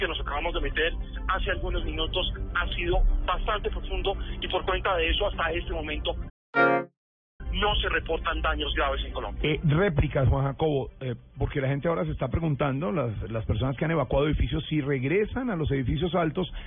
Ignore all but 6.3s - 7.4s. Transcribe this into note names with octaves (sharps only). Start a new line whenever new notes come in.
C#3 F3 A#3 A#4